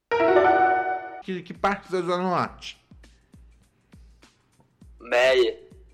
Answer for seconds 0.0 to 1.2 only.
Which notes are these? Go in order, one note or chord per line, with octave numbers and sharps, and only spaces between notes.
A#4
E4
F#4
D5
F#5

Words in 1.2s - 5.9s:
Que, que parte da Zona Norte? Meia.